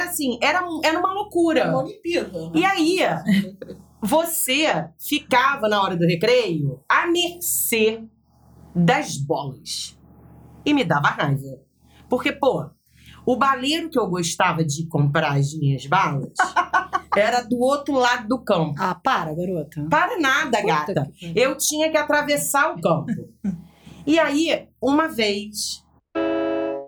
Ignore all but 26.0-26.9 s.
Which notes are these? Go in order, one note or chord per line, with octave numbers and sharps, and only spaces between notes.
C#3 E4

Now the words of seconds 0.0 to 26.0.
assim, era, era uma loucura. Uma Olimpíada. né? E aí, você ficava na hora do recreio à mercê das bolas. E me dava raiva. Porque, pô, o baleiro que eu gostava de comprar as minhas balas era do outro lado do campo. Ah, para, garota. Para nada, gata. Eu tinha que atravessar o campo. E aí, uma vez,